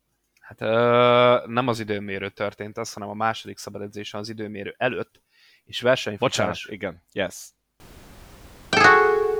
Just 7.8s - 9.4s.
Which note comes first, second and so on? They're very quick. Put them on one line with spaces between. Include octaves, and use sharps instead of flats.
G5 A4 G#4 F#4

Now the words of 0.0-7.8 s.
Hát ö, nem az időmérő történt az, hanem a második szabadedzésen az időmérő előtt, és versenyfutás... Bocsánat, igen, yes.